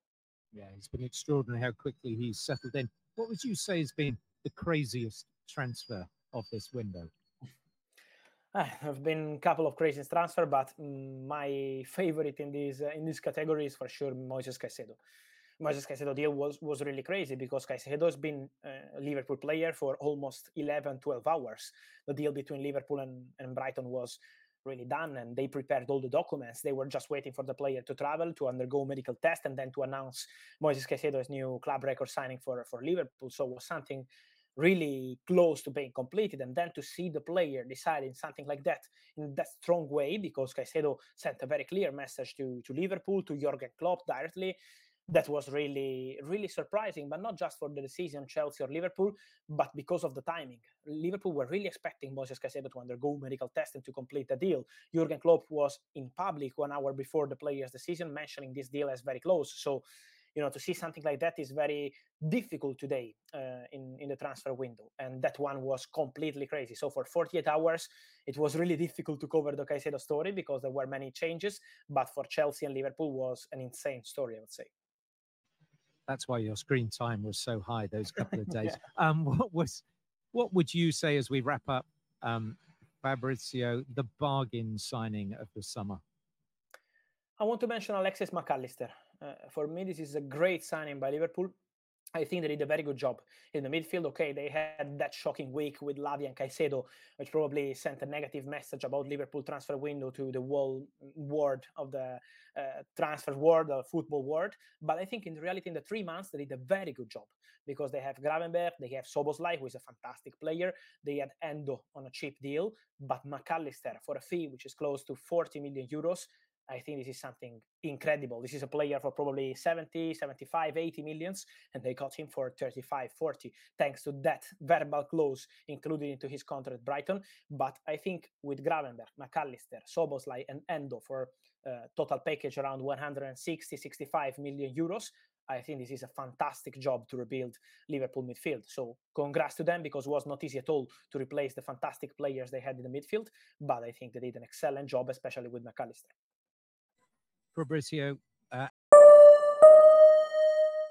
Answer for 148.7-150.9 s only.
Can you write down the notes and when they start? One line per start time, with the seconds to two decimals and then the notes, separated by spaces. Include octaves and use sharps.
148.92 D5
149.62 D#5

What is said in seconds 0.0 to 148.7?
Yeah, it's been extraordinary how quickly he's settled in. What would you say has been the craziest transfer of this window? Uh, have been a couple of crazy transfer, but my favorite in this uh, in this category is for sure Moises Caicedo. Moises Caicedo deal was was really crazy because Caicedo has been a Liverpool player for almost 11, 12 hours. The deal between Liverpool and, and Brighton was really done and they prepared all the documents. They were just waiting for the player to travel, to undergo medical test, and then to announce Moises Caicedo's new club record signing for, for Liverpool. So was something really close to being completed and then to see the player deciding something like that in that strong way because Caicedo sent a very clear message to, to Liverpool to Jurgen Klopp directly that was really really surprising but not just for the decision Chelsea or Liverpool but because of the timing. Liverpool were really expecting Moises Caicedo to undergo medical testing to complete the deal. Jurgen Klopp was in public one hour before the player's decision mentioning this deal as very close. So you know to see something like that is very difficult today uh, in in the transfer window. And that one was completely crazy. So for 48 hours it was really difficult to cover the Caicedo story because there were many changes. But for Chelsea and Liverpool was an insane story I would say. That's why your screen time was so high those couple of days. Yeah. um what was what would you say as we wrap up um Fabrizio the bargain signing of the summer? I want to mention Alexis Mac Allister. Uh, for me, this is a great signing by Liverpool. I think they did a very good job in the midfield. Okay, they had that shocking week with Lavia and Caicedo, which probably sent a negative message about Liverpool transfer window to the whole world of the uh, transfer world, the football world. But I think in reality, in the three months, they did a very good job because they have Gravenberch, they have Szoboszlai, who is a fantastic player. They had Endo on a cheap deal, but Mac Allister for a fee which is close to 40 million euros I think this is something incredible. This is a player for probably 70, 75, 80 millions, and they got him for 35, 40, thanks to that verbal clause included into his contract Brighton. But I think with Gravenberch, Mac Allister, Szoboszlai, and Endo for uh, total package around 160, 65 million euros, I think this is a fantastic job to rebuild Liverpool midfield. So congrats to them because it was not easy at all to replace the fantastic players they had in the midfield. But I think they did an excellent job, especially with Mac Allister. Fabrizio, uh,